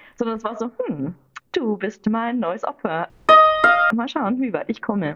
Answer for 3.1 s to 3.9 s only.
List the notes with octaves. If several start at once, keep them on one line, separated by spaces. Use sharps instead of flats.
D#5
F5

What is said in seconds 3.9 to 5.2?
Mal schauen, wie weit ich komme.